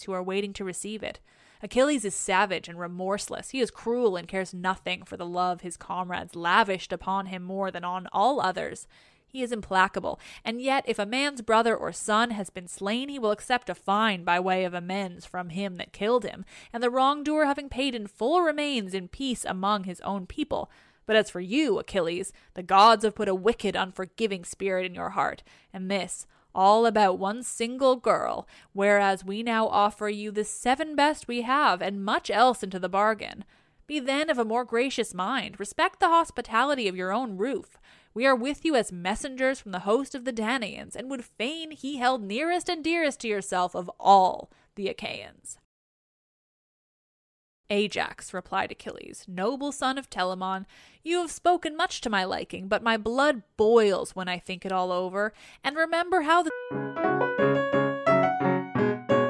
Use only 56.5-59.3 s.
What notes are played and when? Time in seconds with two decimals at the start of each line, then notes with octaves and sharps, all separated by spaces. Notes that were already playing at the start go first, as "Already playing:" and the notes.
Already playing: B4
56.71 C#3 G#3
56.96 E4
57.04 C#3 G#3 F#4
57.21 B4
57.38 C#3 G#3 C#5
57.55 C#5
57.72 C#3 G#3 C#5
58.06 C#3 F#3 E5
58.23 F#5
58.40 C#3 F#3
58.75 B2 G#3
59.09 B2 G#3 C#5